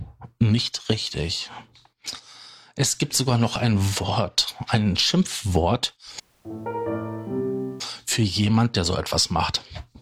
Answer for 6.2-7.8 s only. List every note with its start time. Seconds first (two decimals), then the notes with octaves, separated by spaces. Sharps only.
6.45 A2
6.50 A3
6.66 A#4
6.86 A2 A3 D5
7.27 C3 G3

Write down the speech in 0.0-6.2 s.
nicht richtig. Es gibt sogar noch ein Wort, ein Schimpfwort